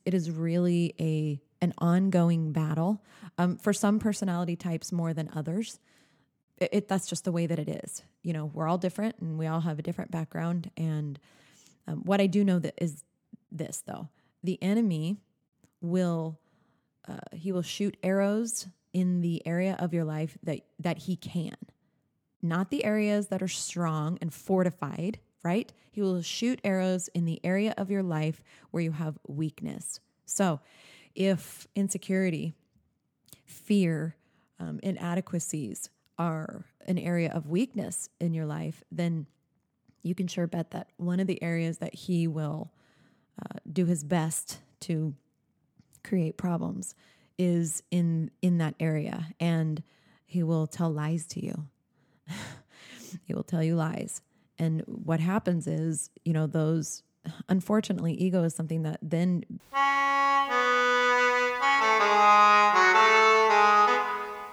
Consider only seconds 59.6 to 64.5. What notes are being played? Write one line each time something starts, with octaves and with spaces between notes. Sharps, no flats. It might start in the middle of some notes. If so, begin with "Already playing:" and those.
C#4
B3
C#4
A3 A4
G#3 G#4
F#3 F#4
A3 A4
G#3 G#4
B3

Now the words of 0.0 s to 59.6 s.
It is really a an ongoing battle um, for some personality types more than others. It, it, that's just the way that it is. You know, we're all different and we all have a different background. And um, what I do know that is this though the enemy will uh, he will shoot arrows in the area of your life that that he can not the areas that are strong and fortified right he will shoot arrows in the area of your life where you have weakness so if insecurity fear um, inadequacies are an area of weakness in your life then you can sure bet that one of the areas that he will uh, do his best to create problems is in in that area and he will tell lies to you. He will tell you lies. And what happens is you know those unfortunately ego is something that then